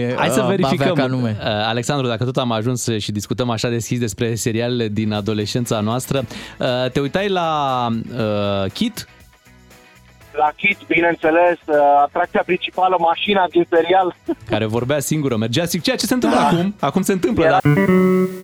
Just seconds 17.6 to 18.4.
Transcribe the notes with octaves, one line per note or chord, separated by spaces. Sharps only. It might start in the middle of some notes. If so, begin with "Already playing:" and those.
D3
G3
F#3